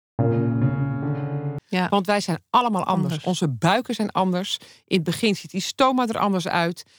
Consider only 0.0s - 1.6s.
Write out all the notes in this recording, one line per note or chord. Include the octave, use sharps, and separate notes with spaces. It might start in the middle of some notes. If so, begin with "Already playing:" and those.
A#2 C#3
C#3
D3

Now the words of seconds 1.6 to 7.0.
Ja. Want wij zijn allemaal anders. Onze buiken zijn anders. In het begin ziet die stoma er anders uit.